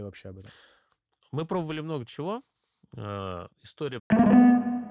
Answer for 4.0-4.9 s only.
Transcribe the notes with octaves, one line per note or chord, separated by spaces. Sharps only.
A3
A#3
G#3
B3